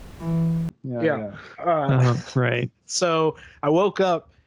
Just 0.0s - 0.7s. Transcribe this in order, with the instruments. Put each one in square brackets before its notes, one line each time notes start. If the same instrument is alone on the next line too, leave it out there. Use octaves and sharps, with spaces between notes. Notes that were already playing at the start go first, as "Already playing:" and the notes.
[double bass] E3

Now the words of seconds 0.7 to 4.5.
Yeah. Uh, Uh-huh, right. So I woke up